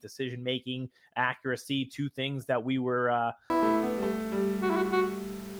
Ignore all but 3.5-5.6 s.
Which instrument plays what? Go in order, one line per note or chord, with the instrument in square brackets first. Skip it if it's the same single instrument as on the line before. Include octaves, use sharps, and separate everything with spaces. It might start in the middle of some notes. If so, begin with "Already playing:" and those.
Already playing: [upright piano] B3 D4 [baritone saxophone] E4
[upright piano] A3
B3
G3
A3
G3
[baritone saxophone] F#4
E4
F#4
F#4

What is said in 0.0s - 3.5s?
Decision making, accuracy, two things that we were, uh,